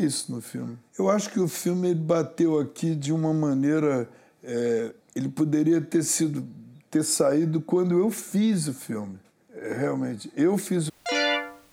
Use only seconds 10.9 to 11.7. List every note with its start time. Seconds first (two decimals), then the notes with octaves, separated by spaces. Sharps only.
11.06 F5
11.09 B4
11.12 D4
11.14 D5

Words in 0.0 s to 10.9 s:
isso no filme. Eu acho que o filme ele bateu aqui de uma maneira, é, ele poderia ter sido, ter saído quando eu fiz o filme. É, realmente, eu fiz